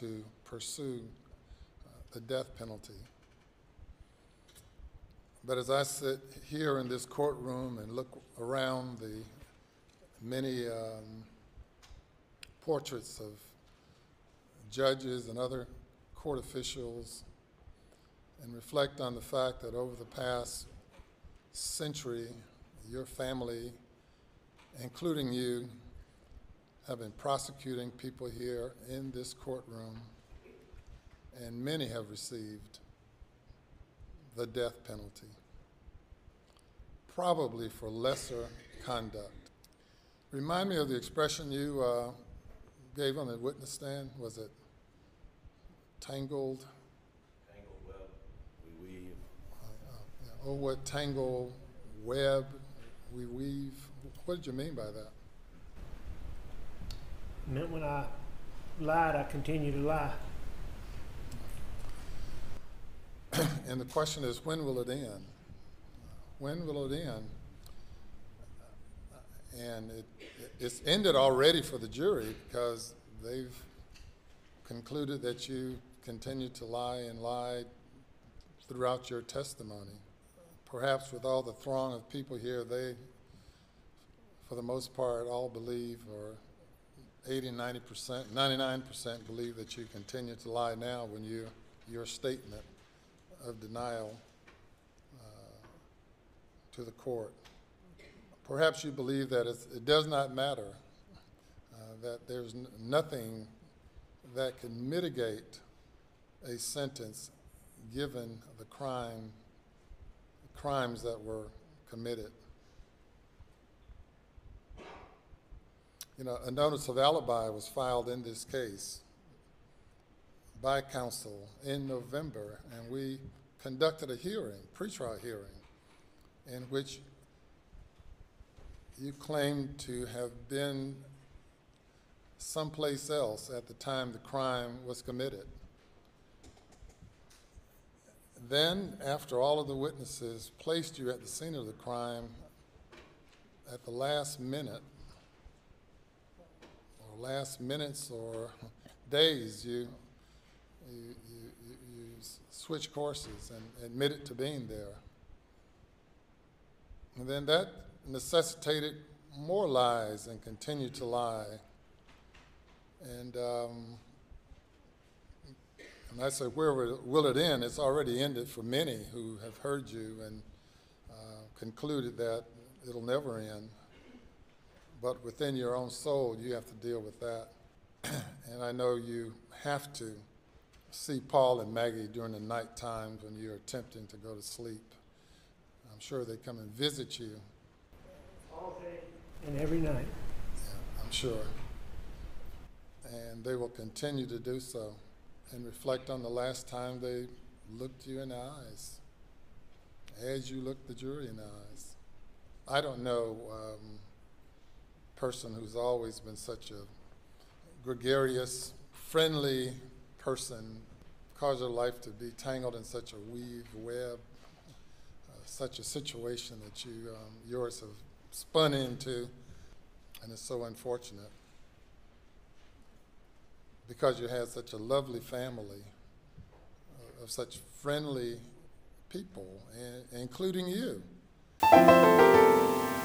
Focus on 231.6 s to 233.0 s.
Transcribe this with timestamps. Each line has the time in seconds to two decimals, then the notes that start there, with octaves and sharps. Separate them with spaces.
231.63 A5
231.72 F3 C4 E4 E5 G5
231.88 C5 E5
232.03 A4 C5
232.19 G4 A#4
232.34 A4